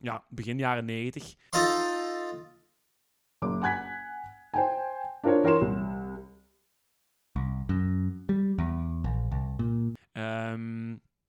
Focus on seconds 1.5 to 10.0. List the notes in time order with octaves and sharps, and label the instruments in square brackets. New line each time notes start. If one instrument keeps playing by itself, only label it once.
[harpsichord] D#4 F4 A4 D#5 F5 C6
[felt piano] F#1 D6
F#5 G#5 F#6 G#6 B6
C5 G5 G#5
D4 F4 A#4 C5 C#5
E3 A#4 C#5 C6 E7
C2
[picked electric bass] C2
F#2
G3
E2
A#1
C2
A#2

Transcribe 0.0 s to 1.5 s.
Ja, begin jaren 90.